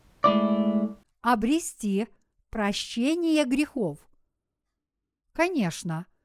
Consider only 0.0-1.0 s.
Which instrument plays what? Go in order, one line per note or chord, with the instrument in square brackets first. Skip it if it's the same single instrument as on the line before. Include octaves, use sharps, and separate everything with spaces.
[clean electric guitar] G#3 A3 E4 D5